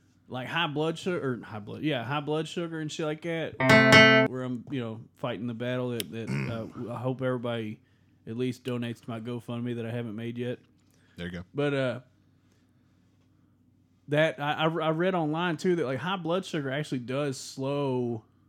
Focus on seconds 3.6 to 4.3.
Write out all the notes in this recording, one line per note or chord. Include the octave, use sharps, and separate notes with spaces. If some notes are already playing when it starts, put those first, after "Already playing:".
Already playing: C3
A3
A3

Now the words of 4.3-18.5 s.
Where I'm, you know, fighting the battle that, that uh, I hope everybody at least donates to my GoFundMe that I haven't made yet. There you go. But uh, that I, I I read online too that like high blood sugar actually does slow